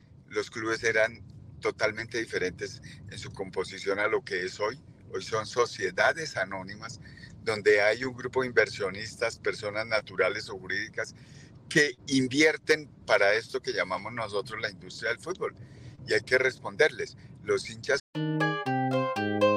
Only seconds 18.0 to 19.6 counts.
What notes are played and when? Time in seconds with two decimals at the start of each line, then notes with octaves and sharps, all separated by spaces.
18.15 D#3 D4
18.40 G#4 D5
18.66 C3 G4
18.91 C5 F5
19.16 G#2 G4
19.41 C5